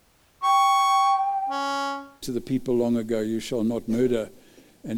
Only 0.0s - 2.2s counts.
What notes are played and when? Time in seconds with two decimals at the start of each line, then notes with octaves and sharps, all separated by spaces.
0.43 G5 C#6
1.49 C#4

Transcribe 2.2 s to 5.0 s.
to the people long ago, You shall not murder, and